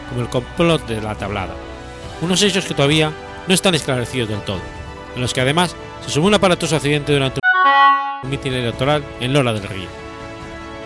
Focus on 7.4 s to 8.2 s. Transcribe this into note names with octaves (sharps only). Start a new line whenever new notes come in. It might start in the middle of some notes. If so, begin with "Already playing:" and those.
F#5
F#4
C#4